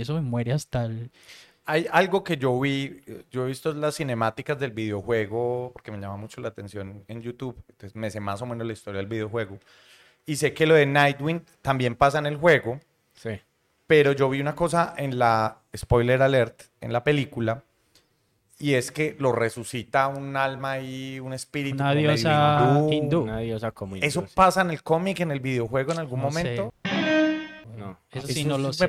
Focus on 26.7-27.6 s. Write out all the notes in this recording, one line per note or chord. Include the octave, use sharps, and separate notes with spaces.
G3
C#4
E4
D#4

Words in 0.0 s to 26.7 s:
eso me muere hasta el... Hay algo que yo vi, yo he visto las cinemáticas del videojuego, porque me llama mucho la atención en YouTube, entonces me sé más o menos la historia del videojuego. Y sé que lo de Nightwing también pasa en el juego, Sí. pero yo vi una cosa en la, spoiler alert, en la película, y es que lo resucita un alma y un espíritu. Una diosa hindú. Una diosa como ¿Eso hindú, sí. pasa en el cómic, en el videojuego en algún No sé, momento?